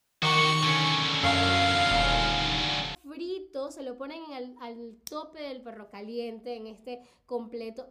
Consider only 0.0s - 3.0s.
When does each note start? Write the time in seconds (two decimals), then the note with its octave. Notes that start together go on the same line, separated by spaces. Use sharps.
0.23 D#3 F#4 G4 C#6
0.63 D3 C#4
1.23 F#2 F5
1.91 D#1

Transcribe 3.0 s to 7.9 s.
frito se lo ponen al, tope del perro caliente en este completo